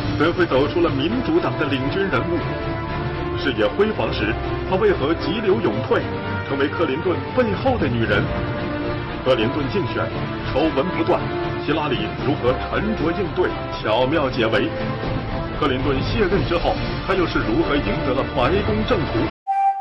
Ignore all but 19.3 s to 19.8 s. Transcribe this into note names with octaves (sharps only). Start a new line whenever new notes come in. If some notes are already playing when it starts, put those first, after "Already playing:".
G5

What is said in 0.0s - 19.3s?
怎会走出了民主党的领军人物？事业辉煌时，她为何急流勇退？成为克林顿背后的女人，克林顿竞选丑闻不断，希拉里如何沉着应对，巧妙解围？克林顿卸任之后，他又是如何赢得了白宫正途